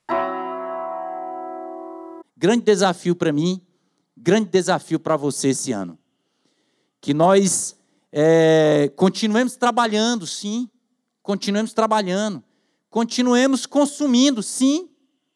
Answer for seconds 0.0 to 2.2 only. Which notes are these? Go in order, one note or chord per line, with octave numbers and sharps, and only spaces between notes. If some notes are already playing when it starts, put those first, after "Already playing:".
F#3 C4 E4 A#5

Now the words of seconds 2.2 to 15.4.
Grande desafio para mim, grande desafio para você esse ano. Que nós é, continuemos trabalhando, sim, continuemos trabalhando, continuemos consumindo, sim,